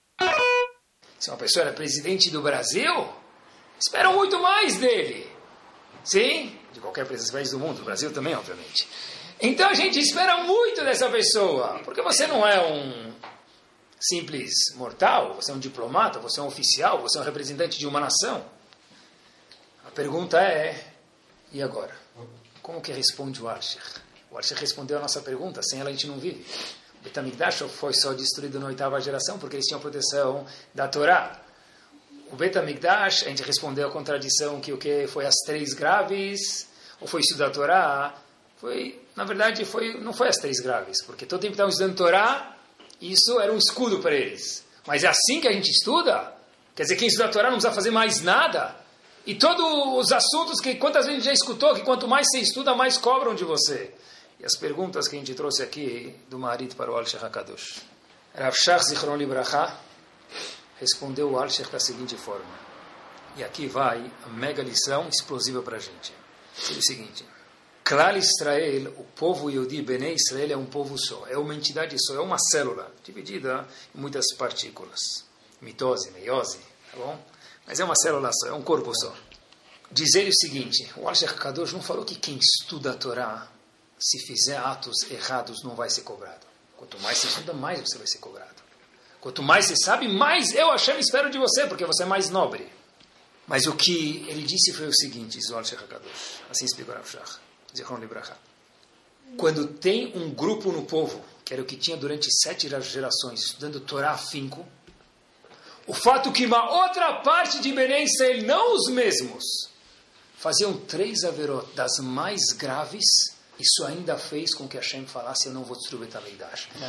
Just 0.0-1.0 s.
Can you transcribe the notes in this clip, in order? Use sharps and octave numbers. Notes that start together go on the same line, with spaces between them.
F#4
E4
D#5
B4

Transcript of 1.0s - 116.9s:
Se uma pessoa era presidente do Brasil, esperam muito mais dele. Sim, de qualquer país do mundo, do Brasil também, obviamente. Então a gente espera muito dessa pessoa, porque você não é um simples mortal, você é um diplomata, você é um oficial, você é um representante de uma nação. A pergunta é: e agora? Como que responde o Archer? O Archer respondeu a nossa pergunta, sem ela a gente não vive. O Betamigdash foi só destruído na oitava geração porque eles tinham proteção da Torá. O Betamigdash, a gente respondeu a contradição que o que foi as três graves, ou foi isso da Torá, foi, na verdade, foi, não foi as três graves, porque todo tempo estavam estudando Torá, isso era um escudo para eles. Mas é assim que a gente estuda? Quer dizer, quem estuda a Torá não precisa fazer mais nada? E todos os assuntos que quantas vezes já escutou, que quanto mais você estuda, mais cobram de você. E as perguntas que a gente trouxe aqui do marido para o Al-Sheikh HaKadosh. Rav Shach Zichron Libraha respondeu o Al-Sheikh da seguinte forma. E aqui vai a mega lição explosiva para a gente. É o seguinte. Klal Israel, o povo Yodi, Bene Israel, é um povo só, é uma entidade só, é uma célula, dividida em muitas partículas. Mitose, meiose, tá bom? Mas é uma célula só, é um corpo só. Dizer o seguinte, o Al-Sheikh Kadosh não falou que quem estuda a Torá, se fizer atos errados, não vai ser cobrado. Quanto mais você estuda, mais você vai ser cobrado. Quanto mais você sabe, mais eu, Hashem, espero de você, porque você é mais nobre. Mas o que ele disse foi o seguinte, diz o Al-Sheikh Kadosh, assim explicou Rav Shach. Zichron Libraha. Quando tem um grupo no povo, que era o que tinha durante sete gerações, estudando Torá afinco, o fato que uma outra parte de Benem Israel, não os mesmos, faziam três averot das mais graves, isso ainda fez com que Hashem falasse, eu não vou destruir Betamigdash.